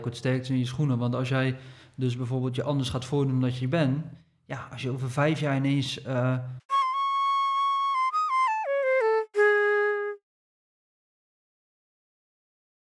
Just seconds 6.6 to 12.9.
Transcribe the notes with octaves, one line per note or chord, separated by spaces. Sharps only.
C#6
C6
C#6
C6
D#6
C6
A5
C#5
C5
A4
G#4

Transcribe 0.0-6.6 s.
het sterkste in je schoenen. Want als jij dus bijvoorbeeld je anders gaat voordoen dan je bent, ja, als je over vijf jaar ineens eh,